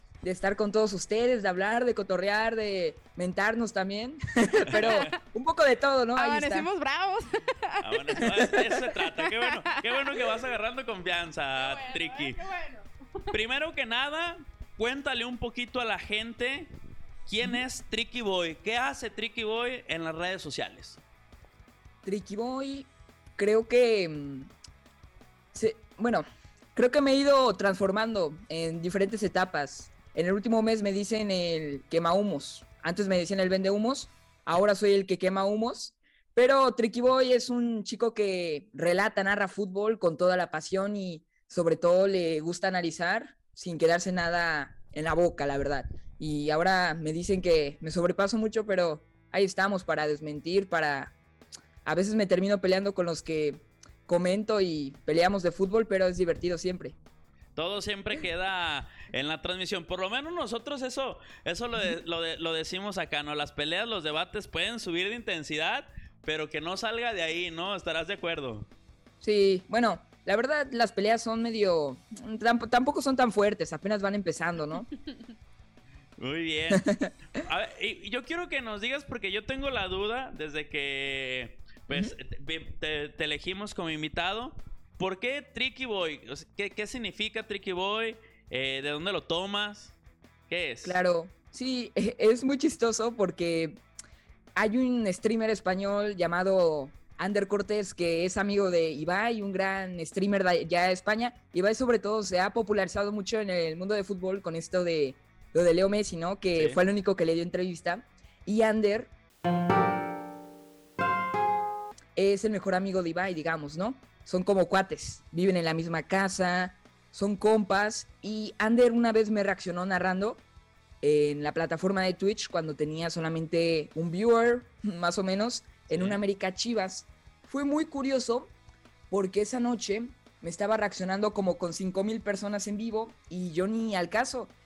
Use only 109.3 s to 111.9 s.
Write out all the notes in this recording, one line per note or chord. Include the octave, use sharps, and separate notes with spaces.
F3
D4 G4 A4 A#4
C5 F5
G#4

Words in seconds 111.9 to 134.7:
es el mejor amigo de Ibai, digamos, ¿no? Son como cuates, viven en la misma casa, son compas. Y Ander una vez me reaccionó narrando en la plataforma de Twitch cuando tenía solamente un viewer, más o menos, en un América Chivas. Fue muy curioso porque esa noche me estaba reaccionando como con 5000 personas en vivo y yo ni al caso.